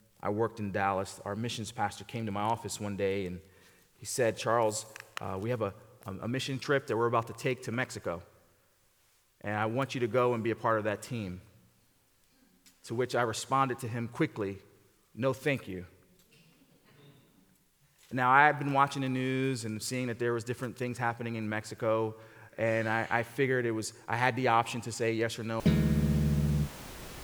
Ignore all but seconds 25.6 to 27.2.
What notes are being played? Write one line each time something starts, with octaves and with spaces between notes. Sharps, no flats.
D2 E3 G#3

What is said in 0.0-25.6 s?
I worked in Dallas, our missions pastor came to my office one day and he said, Charles, uh, we have a, a mission trip that we're about to take to Mexico. And I want you to go and be a part of that team. To which I responded to him quickly, No, thank you. Now, I've been watching the news and seeing that there was different things happening in Mexico, and I, I, figured it was, I had the option to say yes or no